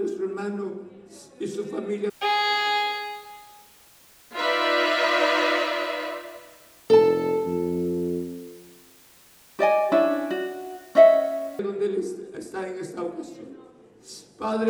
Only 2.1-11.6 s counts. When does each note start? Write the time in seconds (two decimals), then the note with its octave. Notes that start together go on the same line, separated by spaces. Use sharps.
2.22 G#4
4.35 D#4 F4 B4 D5 E5
6.90 F1 A4 A5
7.45 F2
9.59 G4 D5 D#5 G#5
9.92 C#4 D4 E4 E5
10.30 F#4
10.95 C#4 D#5 E5 F#5